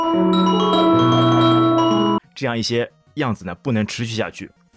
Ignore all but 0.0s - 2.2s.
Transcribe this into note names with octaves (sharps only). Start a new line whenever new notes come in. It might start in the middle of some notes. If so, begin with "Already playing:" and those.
Already playing: E4 B5
F#3
F#3 E6
B5
G#4
C#6
E4 E6
B2
C#6
E4 C#6
E6
E4 C#6
E6
E4 E6
E4
B5
G#3 B5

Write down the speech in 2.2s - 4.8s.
这样一些样子呢不能持续下去。